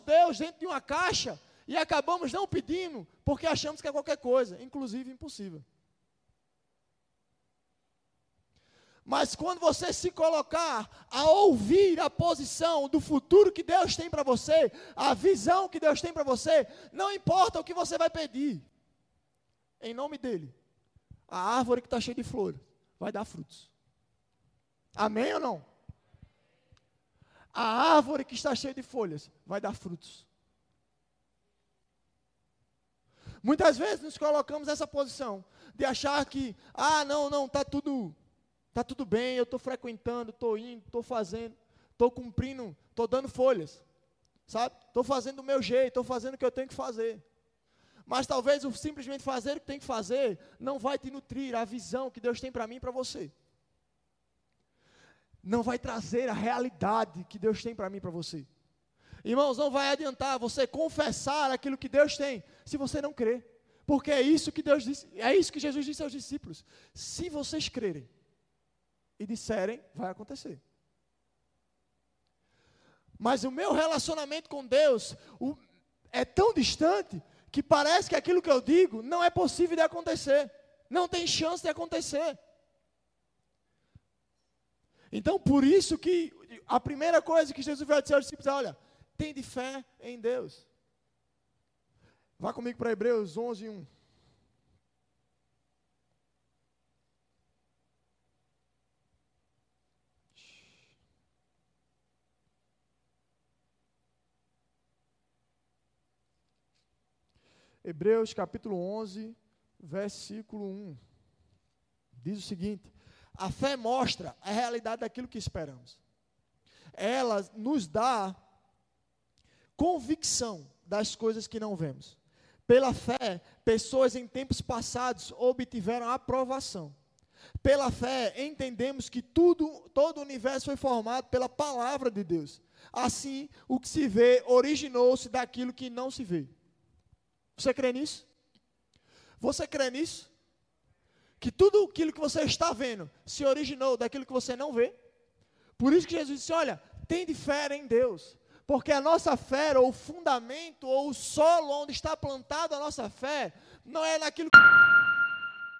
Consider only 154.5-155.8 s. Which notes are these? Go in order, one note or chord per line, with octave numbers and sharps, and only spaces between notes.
F6